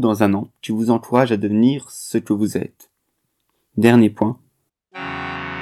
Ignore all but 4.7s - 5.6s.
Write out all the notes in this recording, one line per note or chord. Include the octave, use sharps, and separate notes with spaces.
E2 C#3 F#3 G5